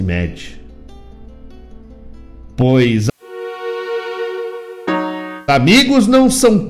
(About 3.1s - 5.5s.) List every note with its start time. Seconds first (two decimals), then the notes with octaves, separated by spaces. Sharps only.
3.24 F#4 A#4
4.87 F#3 D#4 C#5